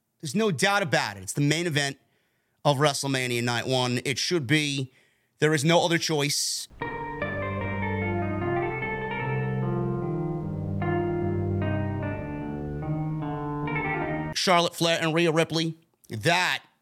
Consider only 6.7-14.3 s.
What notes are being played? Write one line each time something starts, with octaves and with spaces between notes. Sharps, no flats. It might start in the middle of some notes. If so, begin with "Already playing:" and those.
D3 A#4
G2 D5
C5
G2 A#4
A4
F3 F4
D#4
C3 F4
G4
A4
C2 A4
A4
A#4
C2 A4
F3
D#3
G2
D#3 F4
G2
C3 D#4
D2 D4
D2
D#3
D3
D#2 A#4
A4
G4
F4
D#2 D#4